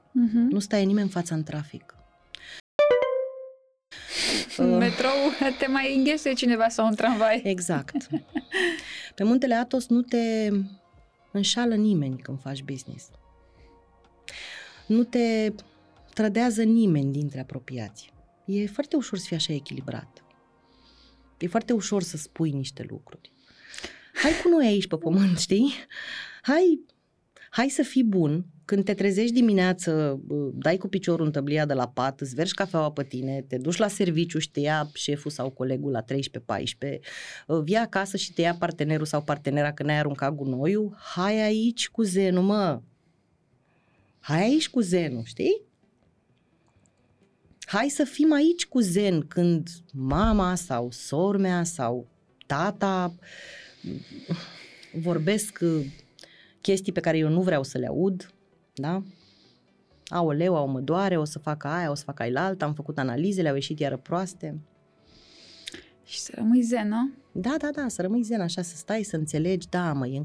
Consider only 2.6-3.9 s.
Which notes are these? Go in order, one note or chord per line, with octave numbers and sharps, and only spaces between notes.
D5
B4
C5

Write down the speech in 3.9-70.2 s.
În uh, metrou te mai înghese cineva sau un tramvai. Exact. Pe muntele Atos nu te înșală nimeni când faci business. Nu te trădează nimeni dintre apropiați. E foarte ușor să fii așa echilibrat. E foarte ușor să spui niște lucruri. Hai cu noi aici pe pământ, știi? Hai, hai să fii bun. Când te trezești dimineață, dai cu piciorul în tăblia de la pat, îți vergi cafeaua pe tine, te duci la serviciu și te ia șeful sau colegul la 13-14, vii acasă și te ia partenerul sau partenera când ai aruncat gunoiul, hai aici cu zenul, mă! Hai aici cu zenul, știi? hai să fim aici cu zen când mama sau sormea sau tata vorbesc uh, chestii pe care eu nu vreau să le aud, da? Aoleu, au mă doare, o să fac aia, o să fac alta, am făcut analizele, au ieșit iară proaste. Și să rămâi zen, nu? Da, da, da, să rămâi zen, așa, să stai, să înțelegi, da, mă, e în